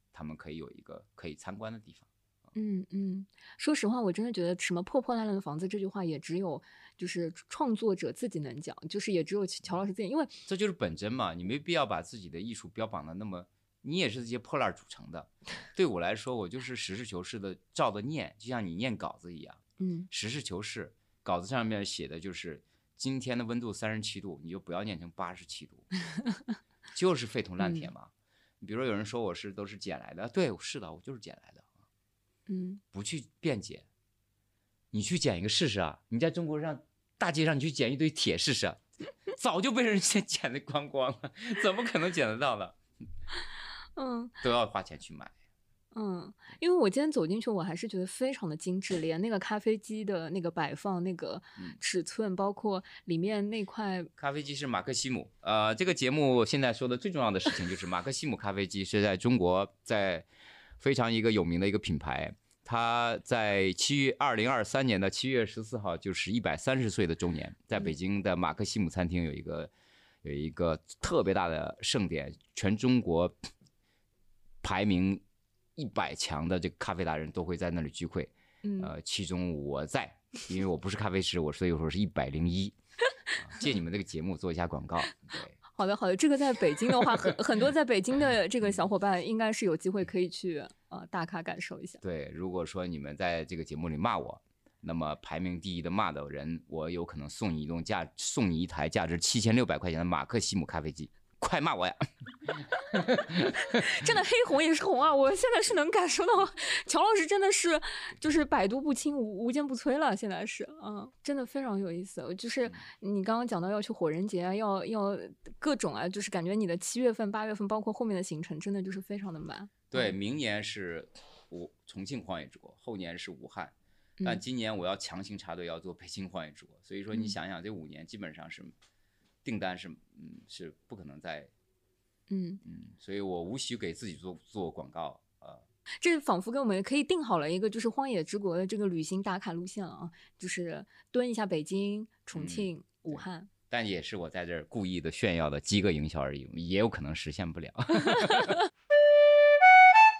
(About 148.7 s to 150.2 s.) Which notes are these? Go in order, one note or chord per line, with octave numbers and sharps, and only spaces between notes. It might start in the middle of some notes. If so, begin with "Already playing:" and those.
D5
F#5
A5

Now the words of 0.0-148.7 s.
他们可以有一个可以参观的地方。嗯嗯，说实话，我真的觉得什么破破烂烂的房子这句话也只有就是创作者自己能讲，就是也只有乔老师自己，因为这就是本真嘛，你没必要把自己的艺术标榜的那么，你也是这些破烂儿组成的。对我来说，我就是实事求是的照着念，就像你念稿子一样，嗯实事求是。稿子上面写的就是今天的温度三十七度，你就不要念成八十七度，就是废铜烂铁嘛。你比如说有人说我是都是捡来的，对，是的，我就是捡来的，嗯不去辩解。你去捡一个试试啊！你在中国上大街上你去捡一堆铁试试啊，早就被人先捡的光光了，怎么可能捡得到呢？嗯都要花钱去买。嗯，因为我今天走进去，我还是觉得非常的精致，连那个咖啡机的那个摆放、那个嗯。尺寸，包括里面那块，咖啡机是马克西姆，呃，这个节目现在说的最重要的事情就是马克西姆咖啡机是在中国在非常一个有名的一个品牌，它在七月二零二三年的七月十四号，就是一百三十岁的周年，在北京的马克西姆餐厅有一个有一个特别大的盛典，全中国排名一百强的这个咖啡达人都会在那里聚会。嗯呃，其中我在，因为我不是咖啡师，我所以说是一百零一。借你们这个节目做一下广告，对， 好的，好的，这个在北京的话，很很多在北京的这个小伙伴应该是有机会可以去呃打卡感受一下。对，如果说你们在这个节目里骂我，那么排名第一的骂的人，我有可能送你一栋价送你一台价值七千六百块钱的马克西姆咖啡机，快骂我呀！真的黑红也是红啊！我现在是能感受到乔老师真的是就是百毒不侵、无无坚不摧了。现在是，嗯，真的非常有意思。就是你刚刚讲到要去火人节啊，要要各种啊，就是感觉你的七月份、八月份，包括后面的行程，真的就是非常的满。对，明年是武重庆荒野之国，后年是武汉，但嗯今年我要强行插队要做北京荒野之国，所以说你嗯想想，这五年基本上是订单是嗯是不可能再嗯，嗯，所以我无需给自己做做广告啊、呃这仿佛给我们可以定好了一个就是荒野之国的这个旅行打卡路线了啊，就是蹲一下北京、重庆、武汉。但也是我在这儿故意的炫耀的饥饿营销而已，也有可能实现不了，